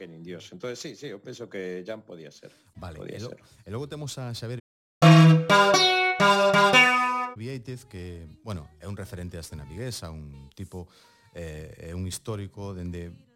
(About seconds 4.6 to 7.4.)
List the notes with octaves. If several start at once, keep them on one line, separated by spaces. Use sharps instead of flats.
D#3
G3
F#4
G3
G3
B3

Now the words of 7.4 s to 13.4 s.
Vieitez, que, bueno, é un referente da escena viguesa, un tipo, eh, é un histórico dende